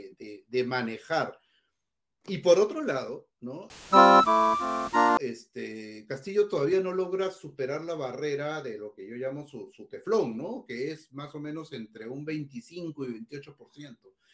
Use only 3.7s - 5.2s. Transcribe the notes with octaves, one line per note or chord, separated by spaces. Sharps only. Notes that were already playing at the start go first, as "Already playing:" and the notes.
G3 C4 F4 E6
A3 E4 D6
A3 C4 F4
A#3 D4 F4 A#5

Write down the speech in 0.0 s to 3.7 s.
de, de, manejar. Y por otro lado, ¿no?